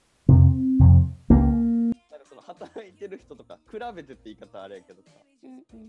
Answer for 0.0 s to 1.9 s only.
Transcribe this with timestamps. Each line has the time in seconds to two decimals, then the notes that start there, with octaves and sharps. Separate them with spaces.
0.28 F2 C3 C4
0.79 F2 C3
1.30 C#2 C#3 A#3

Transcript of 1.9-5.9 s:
なんかその働いてる人とか比べてって言い方あれやけどさ。うんうん。